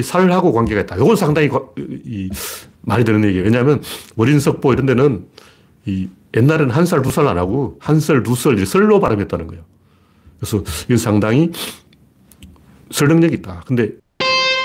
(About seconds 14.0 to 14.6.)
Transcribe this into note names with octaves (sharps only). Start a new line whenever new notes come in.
C5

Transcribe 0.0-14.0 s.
살하고 관계가 있다. 이건 상당히 이, 말이 되는 얘기예요. 왜냐하면 월인석보 이런 데는 이 옛날에는 한 살, 두살안 하고 한 살, 두 살, 설로 발음했다는 거예요. 그래서 이건 상당히 설득력이 있다. 근데